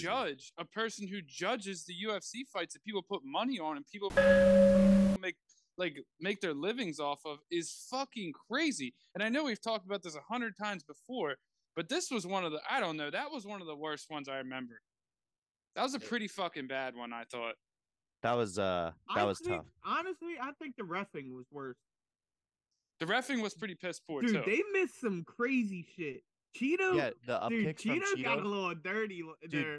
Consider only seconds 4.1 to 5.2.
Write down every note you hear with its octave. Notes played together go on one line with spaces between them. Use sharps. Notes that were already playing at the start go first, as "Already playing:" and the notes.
G3 C#5
G3
G3